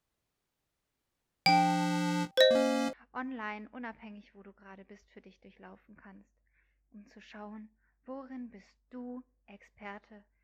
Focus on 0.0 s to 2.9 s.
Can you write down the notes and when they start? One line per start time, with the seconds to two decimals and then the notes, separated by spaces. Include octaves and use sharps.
1.46 F3 D4 G5
2.37 C5 D#5
2.51 A#3 C#4